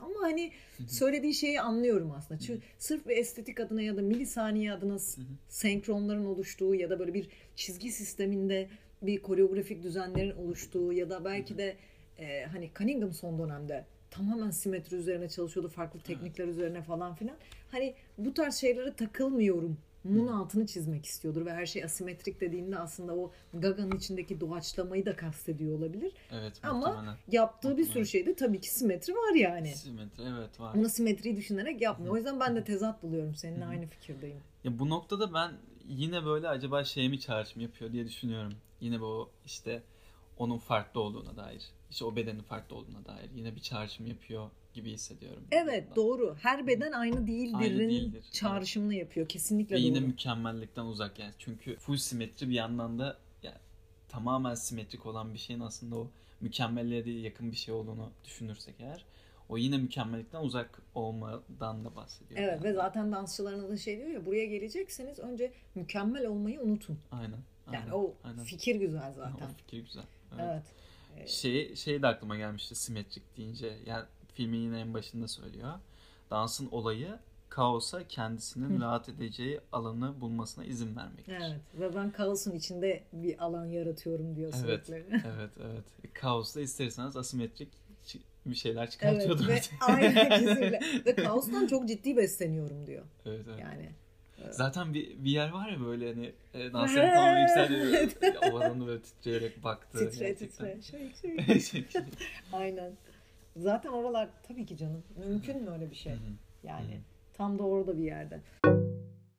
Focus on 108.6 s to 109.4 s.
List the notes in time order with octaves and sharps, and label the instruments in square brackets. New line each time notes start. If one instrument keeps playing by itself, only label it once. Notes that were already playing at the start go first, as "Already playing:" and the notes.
[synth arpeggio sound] G#2 D#3 F#3 F#4 B4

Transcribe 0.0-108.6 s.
Ama hani. Söylediği şeyi anlıyorum aslında. Çünkü sırf bir estetik adına ya da milisaniye adına senkronların oluştuğu ya da böyle bir çizgi sisteminde bir koreografik düzenlerin oluştuğu ya da belki de e, hani Cunningham son dönemde tamamen simetri üzerine çalışıyordu. Farklı teknikler üzerine falan filan. Hani bu tarz şeylere takılmıyorum. Bunun altını çizmek istiyordur ve her şey asimetrik dediğinde aslında o Gaga'nın içindeki doğaçlamayı da kastediyor olabilir. Evet Ama muhtemelen. Yaptığı bir sürü şeyde tabii ki simetri var yani. Simetri evet var. Bunu simetriyi düşünerek yapmıyor. Hı. O yüzden ben de tezat buluyorum. Seninle hı. aynı fikirdeyim. Ya bu noktada ben yine böyle acaba şey mi çağrışım yapıyor diye düşünüyorum. Yine bu işte onun farklı olduğuna dair. işte o bedenin farklı olduğuna dair yine bir çağrışım yapıyor gibi hissediyorum. Evet doğru. Her beden aynı değildir'in Aynı değildir, çağrışımını yapıyor. Kesinlikle Ve doğru. yine mükemmellikten uzak yani. Çünkü full simetri bir yandan da yani tamamen simetrik olan bir şeyin aslında o mükemmelliğe yakın bir şey olduğunu düşünürsek eğer o yine mükemmellikten uzak olmadan da bahsediyor. Evet yani. ve zaten dansçılarına da şey diyor ya buraya gelecekseniz önce mükemmel olmayı unutun. Aynen. Yani aynen, o aynen. fikir güzel zaten. O fikir güzel. Evet. Evet. Evet. Şey, şey de aklıma gelmişti simetrik deyince. Yani filmin yine en başında söylüyor. Dansın olayı kaosa kendisinin rahat edeceği alanı bulmasına izin vermektir. Evet. Ve ben kaosun içinde bir alan yaratıyorum diyor Evet. sürekli. evet evet. Kaosta isterseniz asimetrik bir şeyler Evet çıkartıyordur. ve aynen kesinlikle. Ve kaostan çok ciddi besleniyorum diyor. evet, evet. Yani. Zaten bir, bir yer var ya böyle hani e, dansların tamamı yükseliyor. o adamı böyle titreyerek baktı. Titre gerçekten. titre. Şey, şey. Şey- Aynen. Zaten oralar tabii ki canım. Mümkün mü öyle bir şey? Hı hı. Yani Hı. tam da orada bir yerde.